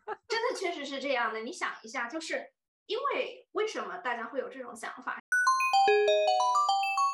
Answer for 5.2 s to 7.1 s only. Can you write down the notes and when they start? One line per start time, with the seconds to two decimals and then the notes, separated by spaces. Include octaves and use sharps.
5.32 F#6
5.47 C6
5.60 D#7
5.73 G5
5.88 G#4
6.08 D#5
6.27 F#5
6.40 B5
6.55 D6
6.69 G5
6.83 E7
6.97 C#6